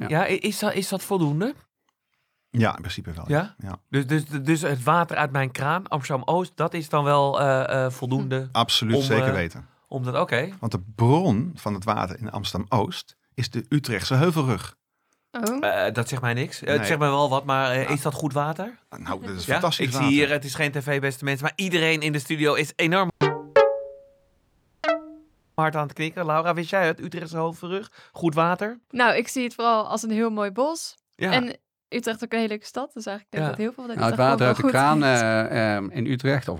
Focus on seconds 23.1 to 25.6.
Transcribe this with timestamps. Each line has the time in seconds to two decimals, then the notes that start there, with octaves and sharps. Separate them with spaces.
23.21 D3 G4 A#4
23.56 G#4 A4 C#5
24.84 D#4 E5